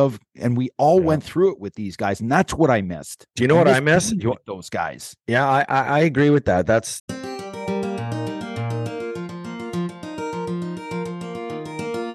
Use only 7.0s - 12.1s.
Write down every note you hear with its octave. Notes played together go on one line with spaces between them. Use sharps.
C4
G4
G3
A#4
G3
A#3
A#2
D#4
G3
A#3
A#2
D#4
A#3
F4
F3
F3
A#3
F4
F3
F3
D#4
A#4
F3
F3
D#4
A#4
F3
F3
A#3
F4
D#3
A#4
A#3
F4